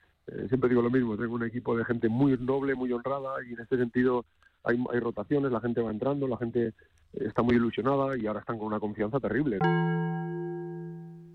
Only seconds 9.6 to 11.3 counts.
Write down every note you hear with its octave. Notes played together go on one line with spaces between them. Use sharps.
E3 F4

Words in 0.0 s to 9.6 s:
eh, siempre digo lo mismo. Tengo un equipo de gente muy noble, muy honrada y en este sentido hay, hay rotaciones. La gente va entrando, la gente eh, está muy ilusionada y ahora están con una confianza terrible.